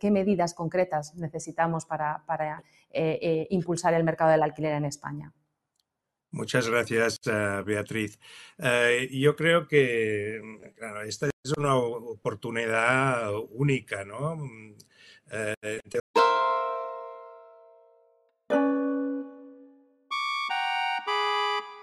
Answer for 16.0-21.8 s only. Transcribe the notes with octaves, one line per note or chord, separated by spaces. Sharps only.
A#4 C5 E5 F5
C#4 D4 B4 D5
C#6 D6
F#5 G5 A#5
G#4 B5 D6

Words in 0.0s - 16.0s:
¿Qué medidas concretas necesitamos para, para impulsar el mercado del alquiler en España? Muchas gracias, eh, Beatriz. Eh, yo creo que esta es una oportunidad única, ¿no? Eh, entre